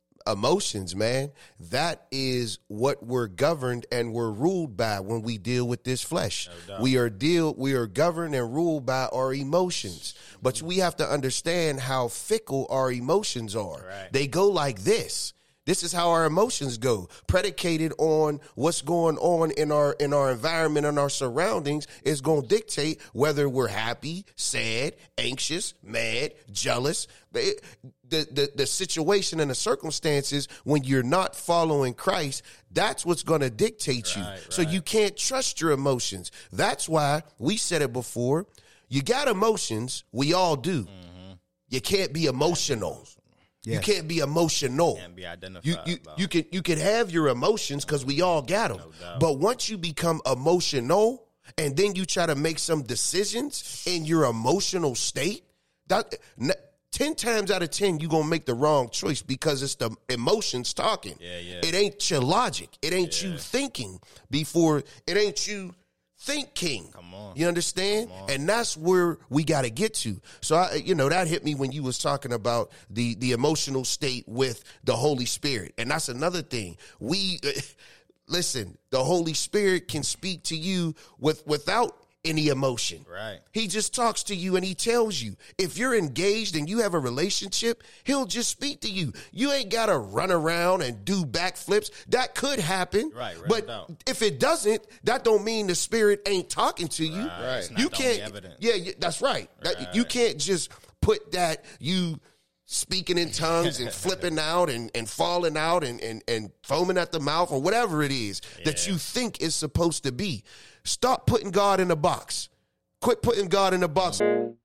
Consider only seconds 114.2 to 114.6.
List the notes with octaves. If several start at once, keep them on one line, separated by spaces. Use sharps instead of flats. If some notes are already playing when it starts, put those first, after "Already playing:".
Already playing: A#2 G#3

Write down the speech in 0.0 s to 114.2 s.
emotions, man. That is what we're governed and we're ruled by when we deal with this flesh. we are deal we are governed and ruled by our emotions. But we have to understand how fickle our emotions are. Right. They go like this. This is how our emotions go, predicated on what's going on in our in our environment and our surroundings is going to dictate whether we're happy, sad, anxious, mad, jealous. It- the, the the situation and the circumstances when you're not following Christ, that's what's going to dictate you. Right, So right. you can't trust your emotions. That's why we said it before. You got emotions, we all do. Mm-hmm. You can't be emotional. You can't be emotional. Can't be You identified. you though. you can you can have your emotions because we all got them. doubt. but once you become emotional and then you try to make some decisions in your emotional state, that n- ten times out of ten you're gonna make the wrong choice because it's the emotions talking. Yeah, yeah. It ain't your logic. It ain't you thinking before. It ain't you thinking. Come on. You understand? And that's where we got to get to. So I, you know, that hit me when you was talking about the the emotional state with the Holy Spirit. And that's another thing. We listen, the Holy Spirit can speak to you with without any emotion. Right. He just talks to you and he tells you. If you're engaged and you have a relationship, he'll just speak to you. You ain't got to run around and do backflips. That could happen. Right, right, But no. if it doesn't, that don't mean the spirit ain't talking to you. Right. You the can't. evidence. Yeah, yeah, that's right. That, you can't just put that you speaking in tongues and flipping out and, and falling out and, and, and foaming at the mouth or whatever it is that you think is supposed to be. Stop putting God in a box. Quit putting God in a box